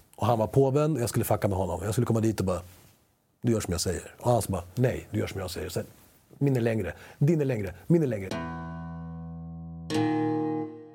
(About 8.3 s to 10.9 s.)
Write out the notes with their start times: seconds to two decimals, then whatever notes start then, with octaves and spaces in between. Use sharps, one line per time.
8.31 E2
9.90 A#2 D#3